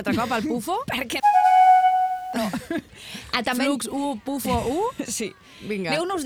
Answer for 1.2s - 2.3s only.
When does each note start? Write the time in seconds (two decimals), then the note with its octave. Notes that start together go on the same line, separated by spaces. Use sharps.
1.23 G#5
1.33 F#5
1.44 F#5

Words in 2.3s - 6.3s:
no? Ah, també... Flux 1, Pufo 1. Sí. Vinga. Aneu-nos